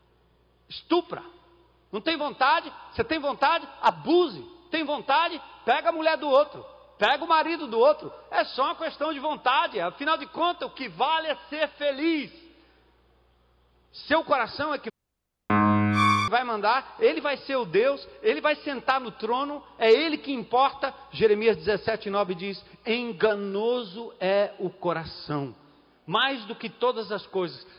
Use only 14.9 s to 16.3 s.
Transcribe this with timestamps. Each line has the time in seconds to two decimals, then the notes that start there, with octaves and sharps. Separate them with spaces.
15.50 G#2
15.94 C#6 D6